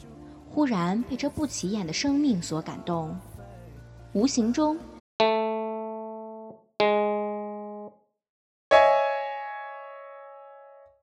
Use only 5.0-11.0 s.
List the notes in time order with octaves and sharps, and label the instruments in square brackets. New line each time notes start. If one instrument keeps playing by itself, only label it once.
[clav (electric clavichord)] A3
G#3
[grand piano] C#5 D#5 E5 G#5